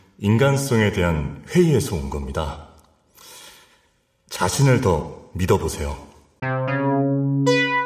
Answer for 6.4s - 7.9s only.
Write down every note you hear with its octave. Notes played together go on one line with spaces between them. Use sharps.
C3
C#3
B4